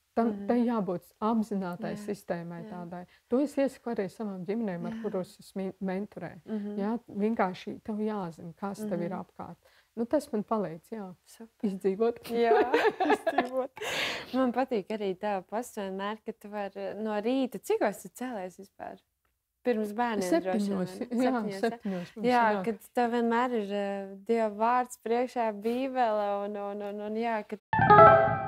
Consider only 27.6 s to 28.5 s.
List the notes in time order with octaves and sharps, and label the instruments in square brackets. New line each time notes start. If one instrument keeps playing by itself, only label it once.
[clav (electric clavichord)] A5
G5
G#4
E5
G5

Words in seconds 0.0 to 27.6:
Tam mm. -hmm. jābūt apzinātai jā, sistēmai jā. tādai. To es iesaku arī savām ģimenēm, ar kurām es mentorēju. Mm -hmm. jā, vienkārši tev jāzina, kas mm -hmm. tev ir mhm. apkārt. Nu, tas man palīdz jā, Super. izdzīvot. jā, izdzīvot. Man patīk arī tā pastāvēt, ka tu vari no rīta, cik es cēlēs vispār? Pirms bērniem septiņos, jā, septiņos, septiņos mums, jā, jā, kad tev vienmēr ir uh, Dieva vārds priekšā, bībele un, un, un, un jā,